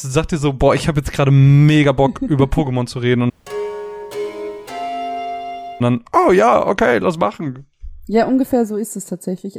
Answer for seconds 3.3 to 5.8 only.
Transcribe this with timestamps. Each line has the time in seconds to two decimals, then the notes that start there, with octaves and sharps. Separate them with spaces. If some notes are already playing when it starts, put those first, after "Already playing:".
3.47 F#3 G#3
4.11 G#3 D#4 E4
4.67 C4 G4 A4 F5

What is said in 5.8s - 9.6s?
dann, oh ja, okay, lass machen. Ja, ungefähr so ist es tatsächlich.